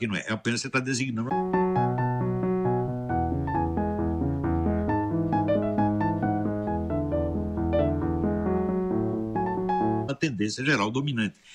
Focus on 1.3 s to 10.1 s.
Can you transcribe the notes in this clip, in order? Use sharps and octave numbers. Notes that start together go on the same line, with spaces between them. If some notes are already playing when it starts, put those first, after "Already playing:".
F#3 G#5
F#3 A5
B2 G#5
B2 A5
F#3
F#3
B2 G#5
B2
E2 F#5
C#3
A5
E2 G#5
G#3 G#5
E2
C#3
E2
G#3
G#2 A5
E3
G#2 G#5
D5
G#3
E5
G#2 G#5
E3 A5
G#2 F#5
G#3
E2 G#5
D3 E5
E2 D5
G#3
E2
D5
D3 E5
E2
G#3
F#3
F#3
A2
A2
F#3 G#5
A5
F#3
G#5
A2